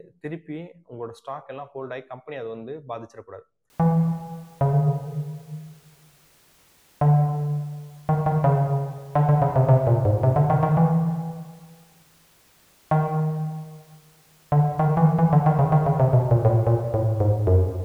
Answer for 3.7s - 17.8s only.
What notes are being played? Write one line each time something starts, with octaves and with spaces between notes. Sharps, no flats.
E3
C#3
D3
D#3
D3
D#3
D#3
C#3
D3
D3
C#3
C3
C3
A#2
G#2
C3
D3
D#3
D#3
E3
D#3
D3
D#3
E3
D#3
E3
D3
D#3
C#3
D#3
C#3
C3
B2
A#2
A2
A#2
A#2
A2
G#2
F#2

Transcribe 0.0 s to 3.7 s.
திருப்பி உங்களோட ஸ்டாக் எல்லாம் ஹோல்ட் ஆகி கம்பெனி அது வந்து பாதிச்சிடக்கூடாது.